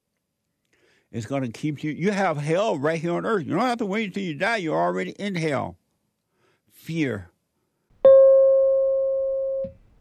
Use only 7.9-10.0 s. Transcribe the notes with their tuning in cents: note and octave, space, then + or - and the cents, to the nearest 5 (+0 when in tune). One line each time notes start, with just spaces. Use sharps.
C5 +45